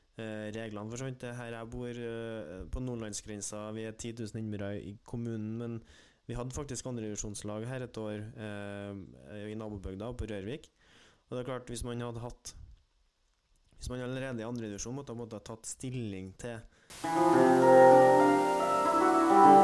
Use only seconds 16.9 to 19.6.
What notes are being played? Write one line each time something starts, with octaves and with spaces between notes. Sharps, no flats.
E3
F3
C3
A#4
D4
F5
E5
E4
F#4
G3
D3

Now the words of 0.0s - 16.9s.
reglene. For sant, her jeg bor eh, på nordlandsgrensa, vi er 10 000 innbyggere i kommunen, men vi hadde faktisk andrevisjonslag her et år eh, i nabobygda, på Rørvik. Og det er klart, hvis man hadde hatt Hvis man allerede i andredivisjon måtte, måtte ha tatt stilling til